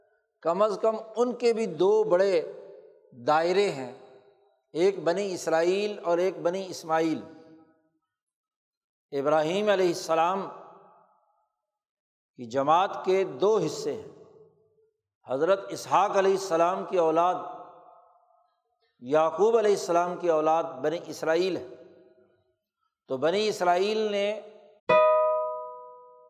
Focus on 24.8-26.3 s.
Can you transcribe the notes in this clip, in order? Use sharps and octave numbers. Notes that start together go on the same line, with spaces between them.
B4 D#5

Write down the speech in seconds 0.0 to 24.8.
کم از کم ان کے بھی دو بڑے دائرے ہیں۔ ایک بنی اسرائیل اور ایک بنی اسماعیل۔ ابراہیم علیہ السلام کی جماعت کے دو حصے ہیں۔ حضرت اسحاق علیہ السلام کی اولاد، یعقوب علیہ السلام کی اولاد بنی اسرائیل ہے۔ تو بنی اسرائیل نے